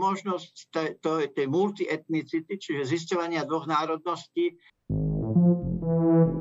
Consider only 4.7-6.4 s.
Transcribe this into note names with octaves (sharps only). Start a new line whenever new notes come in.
G#1
A2
F3
F1
E3
F1